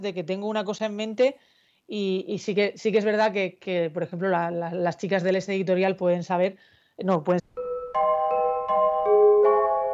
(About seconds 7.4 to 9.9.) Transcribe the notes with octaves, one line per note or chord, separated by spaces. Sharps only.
B4
D#5 G5 C6
B4
D#5 G5 C6
G#4
C5 E5 G#5 C#6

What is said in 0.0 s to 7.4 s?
de que tengo una cosa en mente y, sí, que, sí que es verdad que, por ejemplo, las chicas del este editorial pueden saber, no, pueden